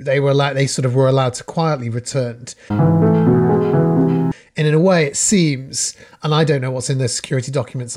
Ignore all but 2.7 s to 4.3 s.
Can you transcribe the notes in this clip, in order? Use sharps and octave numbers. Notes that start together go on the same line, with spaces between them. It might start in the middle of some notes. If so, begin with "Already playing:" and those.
Already playing: G#2
E3
A3
B2
G#3
E3
C3